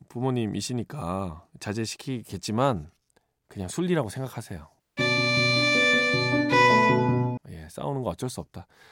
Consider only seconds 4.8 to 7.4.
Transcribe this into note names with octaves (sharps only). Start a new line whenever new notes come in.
B2 D5
B2
B2
D4
B3
B3
B2
D4
B2 B4
A3
B2
B2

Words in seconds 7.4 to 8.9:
예 싸우는 거 어쩔 수 없다.